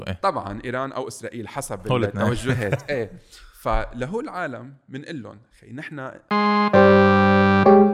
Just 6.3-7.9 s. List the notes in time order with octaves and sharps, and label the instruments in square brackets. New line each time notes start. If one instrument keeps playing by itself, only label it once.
[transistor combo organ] G#3 C6
[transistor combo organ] G2 G3 [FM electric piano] G4 C5 D5
[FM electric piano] G#3 G4 C#5